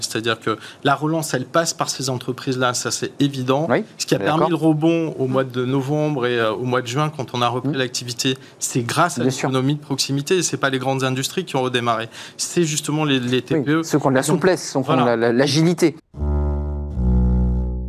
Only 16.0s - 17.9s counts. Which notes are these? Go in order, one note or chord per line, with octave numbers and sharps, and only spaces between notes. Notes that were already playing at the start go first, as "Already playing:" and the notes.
D2
B1